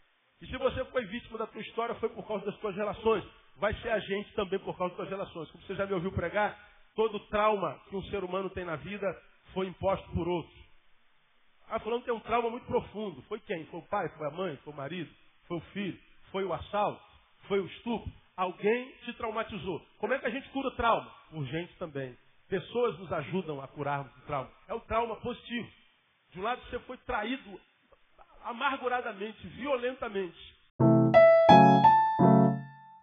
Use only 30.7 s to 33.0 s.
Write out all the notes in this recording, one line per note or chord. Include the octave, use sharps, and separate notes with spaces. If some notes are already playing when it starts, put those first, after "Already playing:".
C3 E3 A3
E5
C#3 F#3 A3 G#5
A5
C#3 F#3 A3